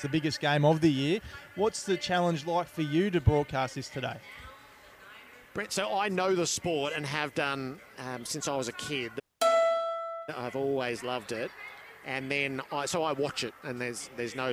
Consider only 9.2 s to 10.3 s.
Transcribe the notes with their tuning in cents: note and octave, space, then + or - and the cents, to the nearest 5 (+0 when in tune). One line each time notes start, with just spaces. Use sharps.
E5 +15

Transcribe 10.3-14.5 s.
I've always loved it. And then, I, so I watch it, and there's there's no